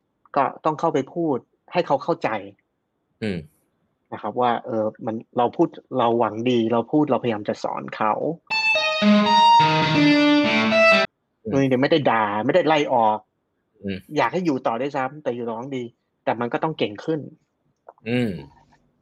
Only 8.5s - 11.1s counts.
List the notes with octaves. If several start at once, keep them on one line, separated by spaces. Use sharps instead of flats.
A5
D#5
G#3
A#5
D#3
D#3
D4
A2
E5
G3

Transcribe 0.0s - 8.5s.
ก็ต้องเข้าไปพูดให้เขาเข้าใจอืมนะครับ ว่า เออมันเราพูดเราหวังดี เราพูดเราพยายามจะสอนเขา